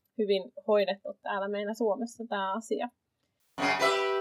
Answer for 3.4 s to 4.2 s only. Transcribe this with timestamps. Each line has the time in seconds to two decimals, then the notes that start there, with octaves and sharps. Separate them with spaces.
3.58 F#2 C#3 C#4
3.79 G4 B4 E5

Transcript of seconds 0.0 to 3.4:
hyvin hoidettu täällä meillä Suomessa tämä asia.